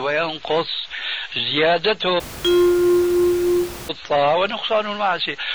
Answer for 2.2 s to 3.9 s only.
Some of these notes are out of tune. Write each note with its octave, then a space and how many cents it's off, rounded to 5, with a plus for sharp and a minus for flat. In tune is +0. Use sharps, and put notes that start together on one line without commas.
F4 +15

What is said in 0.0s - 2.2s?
وينقص زيادته